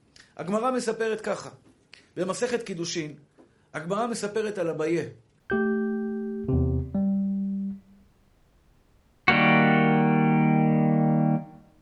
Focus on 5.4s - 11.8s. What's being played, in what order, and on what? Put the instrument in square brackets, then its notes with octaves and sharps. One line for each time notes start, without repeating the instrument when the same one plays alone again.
[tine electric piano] A3 G4 G6
E2 C3
G3
[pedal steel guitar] D#3 G3 A#3 F#4